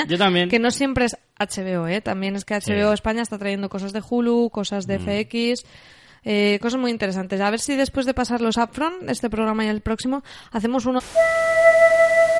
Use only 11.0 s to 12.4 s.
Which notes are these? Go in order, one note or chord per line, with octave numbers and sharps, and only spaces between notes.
E5